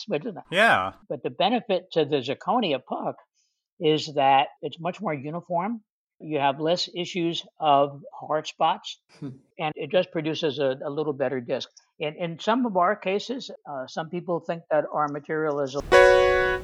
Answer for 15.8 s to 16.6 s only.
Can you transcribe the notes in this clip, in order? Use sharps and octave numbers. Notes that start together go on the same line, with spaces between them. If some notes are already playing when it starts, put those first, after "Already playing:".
F#4 B4 C#5